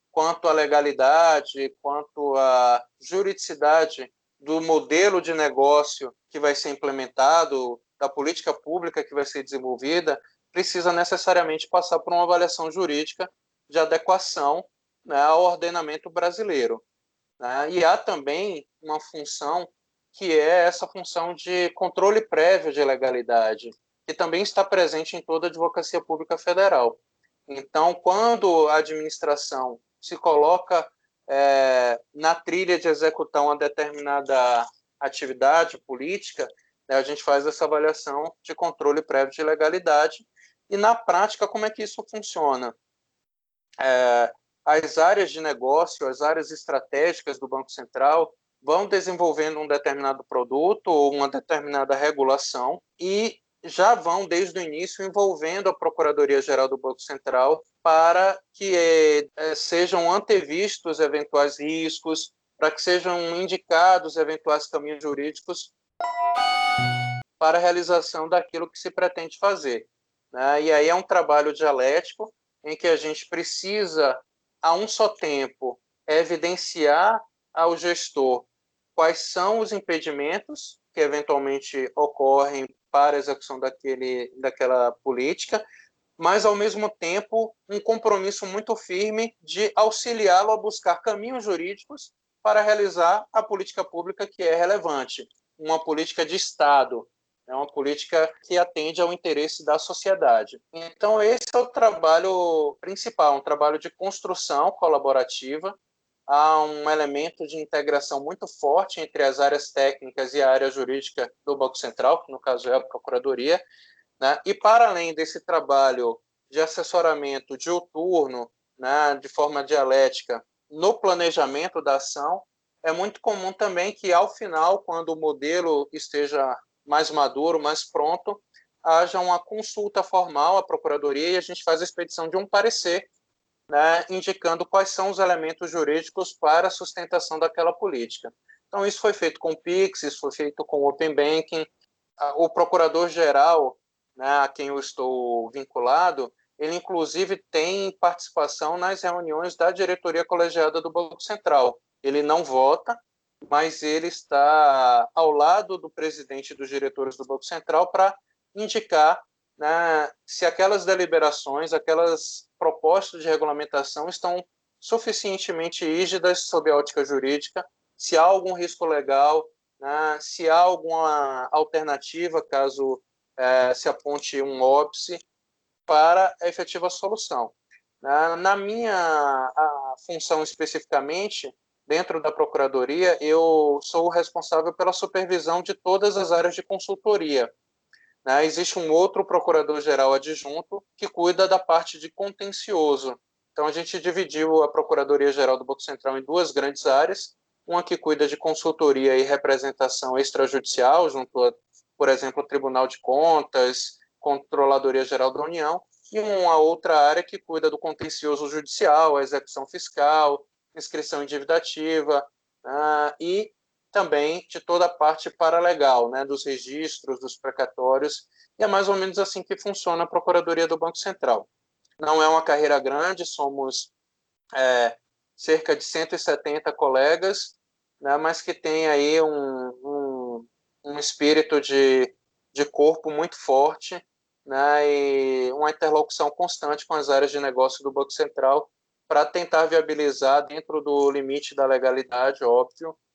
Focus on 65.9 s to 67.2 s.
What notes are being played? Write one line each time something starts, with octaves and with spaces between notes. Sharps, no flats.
F5 B5
F#5 G5 D#6
B2